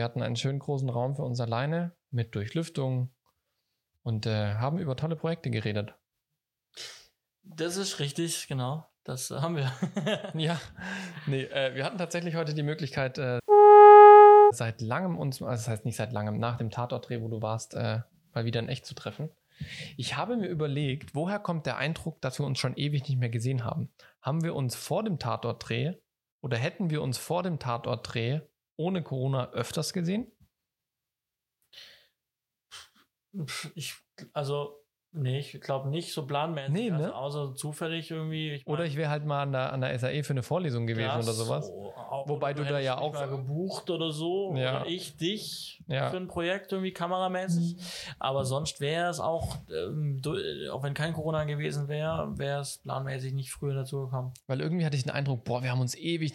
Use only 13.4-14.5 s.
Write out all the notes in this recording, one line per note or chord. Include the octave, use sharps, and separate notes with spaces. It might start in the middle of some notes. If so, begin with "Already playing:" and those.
G#4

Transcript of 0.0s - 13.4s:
hatten einen schönen großen Raum für uns alleine mit Durchlüftung und äh, haben über tolle Projekte geredet. Das ist richtig, genau. Das haben wir. Ja, nee, äh, wir hatten tatsächlich heute die Möglichkeit, äh,